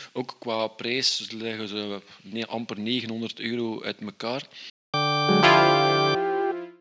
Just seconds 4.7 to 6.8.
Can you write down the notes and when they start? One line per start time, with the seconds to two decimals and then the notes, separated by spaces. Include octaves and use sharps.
4.94 D3 G5 D6
5.29 F#3 G#3
5.42 F3 E4 F4 G4